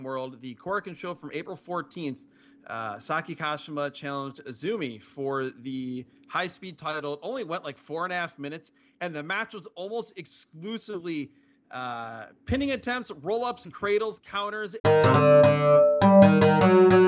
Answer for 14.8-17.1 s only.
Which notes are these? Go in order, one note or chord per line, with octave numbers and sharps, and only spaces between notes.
D#3
C3
D3
D3
G3
D#3
D#3
F#3
F#3